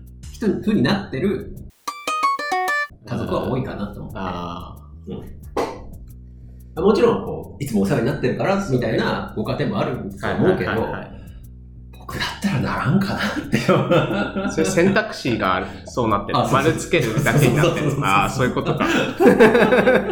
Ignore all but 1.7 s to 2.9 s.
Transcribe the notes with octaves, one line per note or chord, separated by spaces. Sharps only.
D6
D#5
C#6
D5
F#4
D5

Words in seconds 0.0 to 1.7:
人風になってる